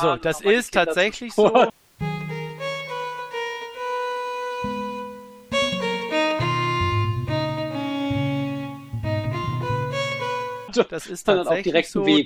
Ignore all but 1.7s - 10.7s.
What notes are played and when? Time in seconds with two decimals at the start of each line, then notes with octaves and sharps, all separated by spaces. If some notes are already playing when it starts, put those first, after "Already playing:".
2.01 D#3 F#3 G#4
2.30 A#4
2.59 C#5
2.89 B4
3.32 A#4
3.76 B4
4.64 G#3 B3
5.52 A#3 C#5
5.62 B3
5.72 F#3 A#3
5.81 A#4
6.10 D#4
6.39 B2 D#3 F4
6.80 F#2
6.92 G#2
7.04 A#2
7.16 B2
7.28 A#2 C#3 D#4
7.72 C#4
8.10 B2
8.15 A#2 C#3
8.93 A#2
9.03 G#2 B2 D#4
9.25 A#2 C#3
9.33 F4
9.43 F3
9.47 B2 D#3
9.62 B4
9.69 A#2 C#3
9.92 C#5
10.21 B4